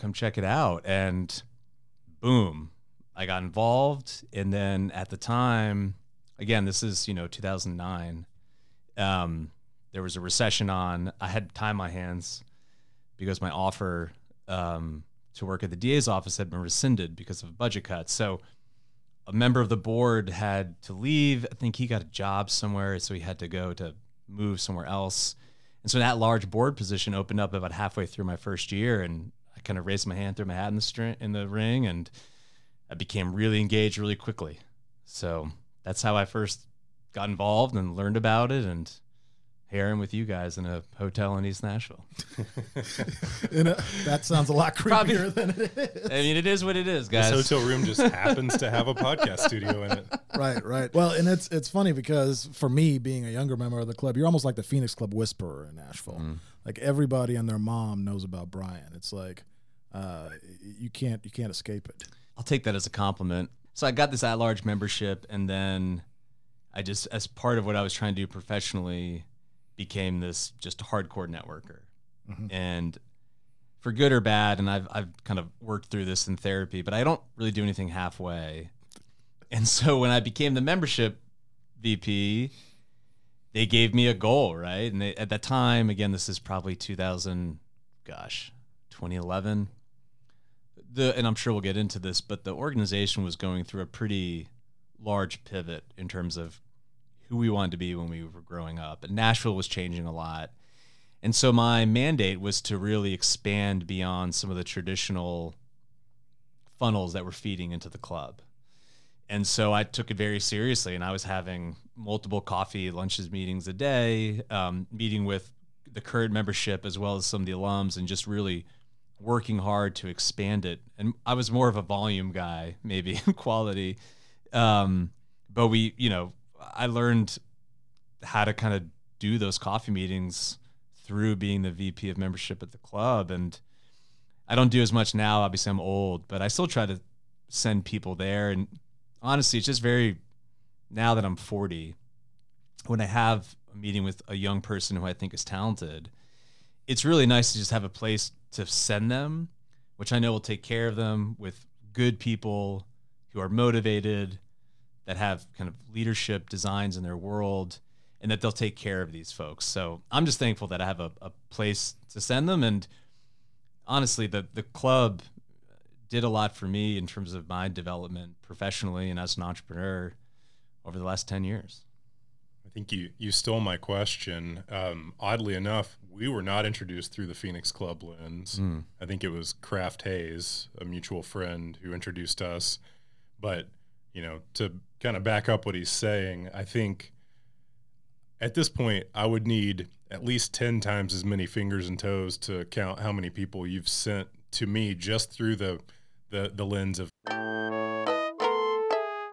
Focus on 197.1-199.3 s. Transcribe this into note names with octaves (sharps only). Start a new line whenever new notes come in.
A2 A3 G4 G6
C#5
E4 B4 D#5 A5
A3 B3 A4 A#4 C6
G#4 E5 A5